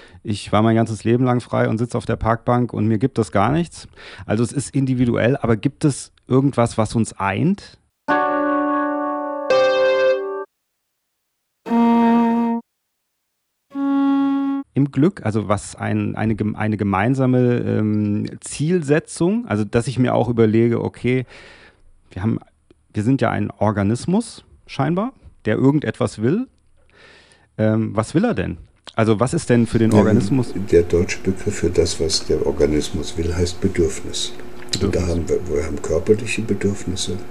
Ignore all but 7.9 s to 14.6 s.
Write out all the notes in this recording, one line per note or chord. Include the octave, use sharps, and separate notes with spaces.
D4 F#4 C#5
G4 C5
A#3
C#4